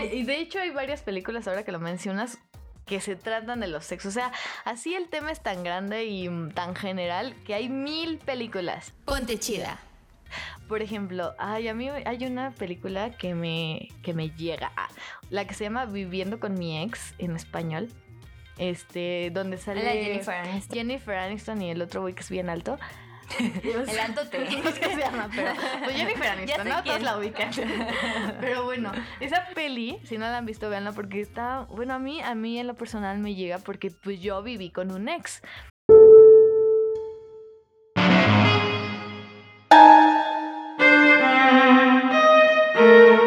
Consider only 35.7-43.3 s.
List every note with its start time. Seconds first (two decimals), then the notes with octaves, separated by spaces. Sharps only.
35.89 A4
37.97 F#3 D4
38.10 C4 E4
38.27 G#2
38.45 G#4
39.71 D#4 G#5 A5
40.79 D4 C5
41.20 C4
42.11 D#5
42.75 A3 A#4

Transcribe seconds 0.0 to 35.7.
y de hecho hay varias películas ahora que lo mencionas que se tratan de los sexos. O sea, así el tema es tan grande y tan general que hay mil películas. Ponte chida. Por ejemplo, ay, a mí hay una película que me, que me llega, ah, la que se llama Viviendo con mi ex en español, este, donde sale La Jennifer Aniston. Jennifer Aniston y el otro güey que es bien alto. El alto te. No sé qué se llama, pero pues Jennifer Aniston, ¿no? Todos la ubican. Pero bueno, esa peli, si no la han visto, véanla porque está, bueno, a mí, a mí en lo personal me llega porque pues yo viví con un ex.